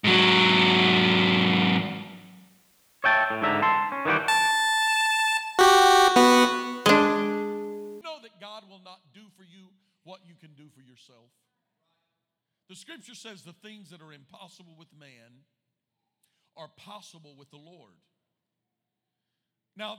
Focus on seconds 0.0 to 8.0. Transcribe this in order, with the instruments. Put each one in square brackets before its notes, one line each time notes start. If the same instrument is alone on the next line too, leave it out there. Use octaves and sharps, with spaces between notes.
[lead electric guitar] G#2 F#3
[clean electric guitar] C#5 E5 G5 A5
A2
G#2 D3 E5 A#5
A5 C6
C#4
D#3 E3 G3 F#4 G4
[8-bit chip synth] A5
F#4 G4
B3 F#4
[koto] G#3 D4